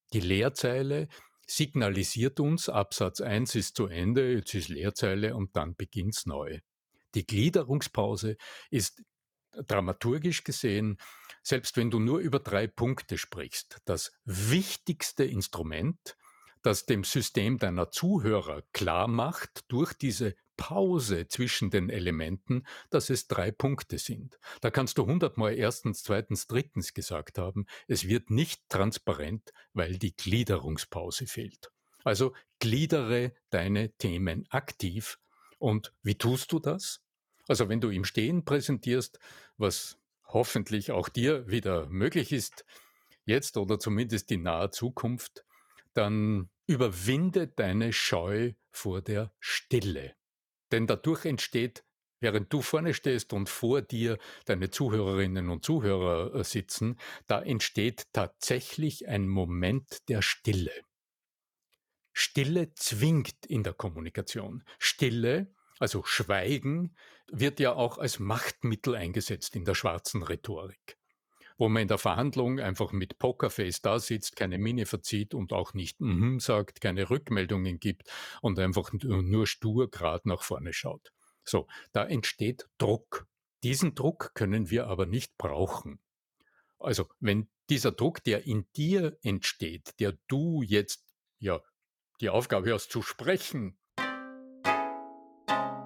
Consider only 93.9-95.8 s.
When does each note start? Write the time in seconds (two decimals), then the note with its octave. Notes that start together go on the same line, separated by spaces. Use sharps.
93.98 C4 G4 D5
94.64 B3 C#4 E4 G#4 A4
95.48 C3 G#3 C#4 A5 A#5